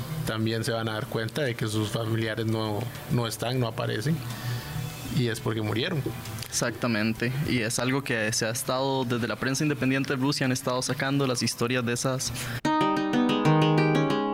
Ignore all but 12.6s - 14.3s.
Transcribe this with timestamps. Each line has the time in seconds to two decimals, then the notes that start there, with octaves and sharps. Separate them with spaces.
12.65 D#4
12.81 G3
12.96 D#4
13.13 B3
13.29 G#3
13.45 D#3
13.62 G#3
13.78 G4
13.95 C#4
14.10 G#3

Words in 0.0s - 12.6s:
también se van a dar cuenta de que sus familiares no, no están, no aparecen y es porque murieron. Exactamente, y es algo que se ha estado, desde la prensa independiente de Rusia han estado sacando las historias de esas